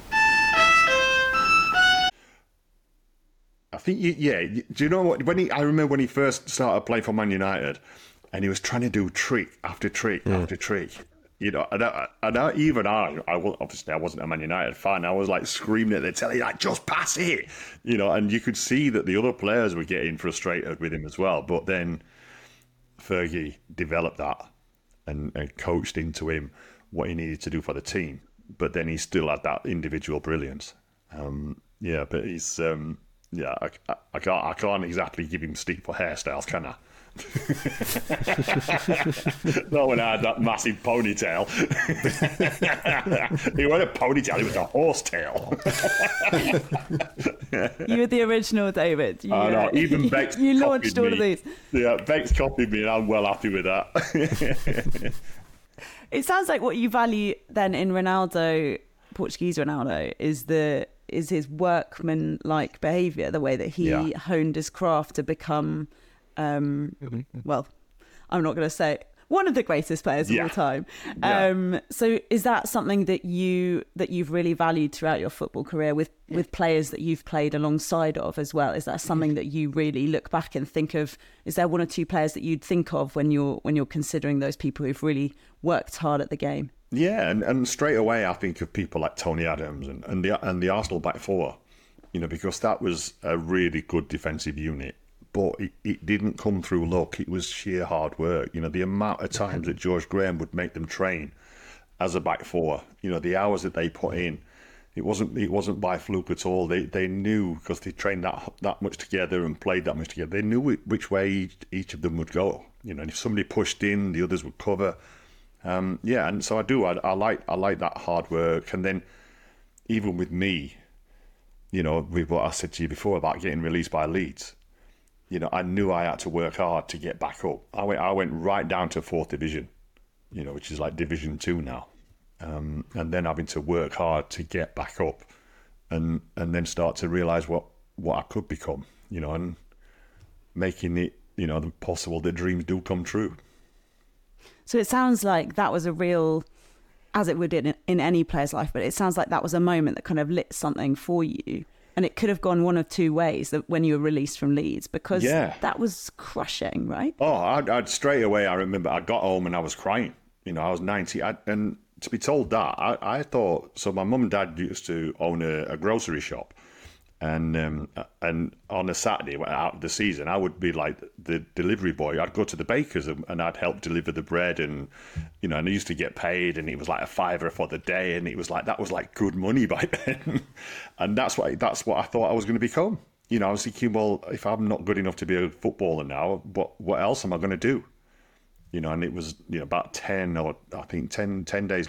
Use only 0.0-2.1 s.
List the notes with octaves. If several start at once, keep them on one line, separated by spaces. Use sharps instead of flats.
A5
E5
C5
E6
F#5